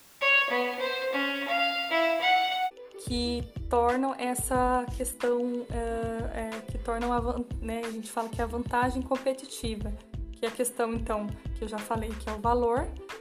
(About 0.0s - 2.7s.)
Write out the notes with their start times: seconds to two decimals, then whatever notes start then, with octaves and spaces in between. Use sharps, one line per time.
0.21 C#5
0.50 B3
0.79 C5
1.12 C#4
1.48 F5
1.90 E4
2.21 F#5